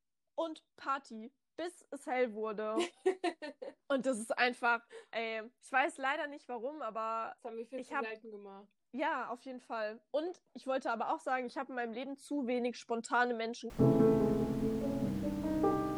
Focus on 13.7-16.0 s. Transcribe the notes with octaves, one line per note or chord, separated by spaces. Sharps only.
F2 C#3 E3 A3
A3
G#3
G#3
A3
C#4
G2 D#3
D4
D#4
G4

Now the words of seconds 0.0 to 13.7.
und Party, bis es hell wurde. und das ist einfach, ey, ich weiß leider nicht warum, aber Das haben wir viel Ich zu hab- gemacht. Ja, auf jeden Fall. Und ich wollte aber auch sagen, ich habe in meinem Leben zu wenig spontane Menschen